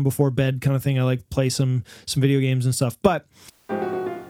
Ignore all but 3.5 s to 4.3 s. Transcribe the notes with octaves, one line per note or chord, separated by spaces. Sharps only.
A1 G#2 F3 G4
F#4
F#4
F4